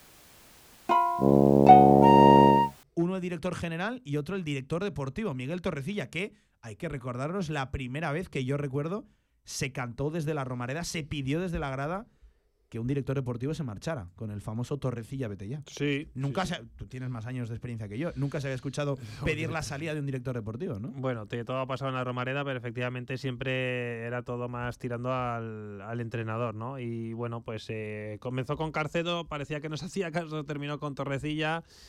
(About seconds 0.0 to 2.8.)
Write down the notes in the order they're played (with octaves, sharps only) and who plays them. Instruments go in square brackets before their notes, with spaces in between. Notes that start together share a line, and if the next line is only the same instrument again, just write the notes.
[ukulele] F4 B5
[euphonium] C#2
[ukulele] D#5 F#5 A5
[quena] A#5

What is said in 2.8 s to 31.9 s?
Uno el director general y otro el director deportivo, Miguel Torrecilla, que, hay que recordarnos, la primera vez que yo recuerdo, se cantó desde la Romareda, se pidió desde la grada que un director deportivo se marchara, con el famoso Torrecilla Betella. Sí. Nunca sí, se, tú tienes más años de experiencia que yo, nunca se había escuchado pedir la salida de un director deportivo, ¿no? Bueno, te, todo ha pasado en la Romareda, pero efectivamente siempre era todo más tirando al, al entrenador, ¿no? Y bueno, pues eh, comenzó con Carcedo, parecía que nos hacía caso, terminó con Torrecilla